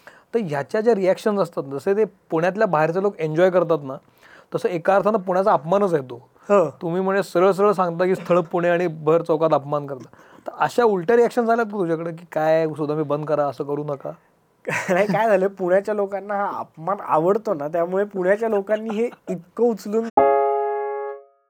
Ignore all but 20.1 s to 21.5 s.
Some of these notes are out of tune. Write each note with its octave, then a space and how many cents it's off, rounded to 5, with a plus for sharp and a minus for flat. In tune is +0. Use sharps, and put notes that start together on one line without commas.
G#4 +0 C#5 +0 F5 -30